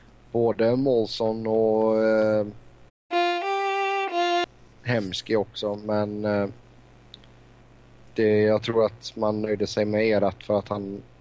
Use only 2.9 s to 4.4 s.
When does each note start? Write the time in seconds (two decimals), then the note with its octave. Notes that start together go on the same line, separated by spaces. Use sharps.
3.12 F4
3.44 G4
4.11 F4